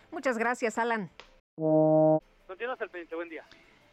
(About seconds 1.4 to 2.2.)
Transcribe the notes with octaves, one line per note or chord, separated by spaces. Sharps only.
D#3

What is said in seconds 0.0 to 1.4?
Muchas gracias, Alan.